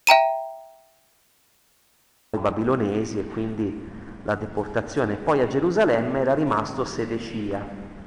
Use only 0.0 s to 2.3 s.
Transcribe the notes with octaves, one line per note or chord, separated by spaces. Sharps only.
E5 G5 A#5 D#7